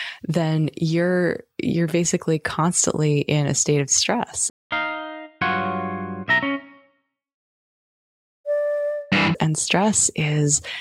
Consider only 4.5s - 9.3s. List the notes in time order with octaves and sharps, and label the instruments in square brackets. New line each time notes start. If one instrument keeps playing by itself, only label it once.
[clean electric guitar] D#4 F5
G2 F#3 F4 C#5 F#5
B1 E5 A#5
C#4
[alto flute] D5
[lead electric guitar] G2 E3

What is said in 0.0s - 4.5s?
then you're you're basically constantly in a state of stress.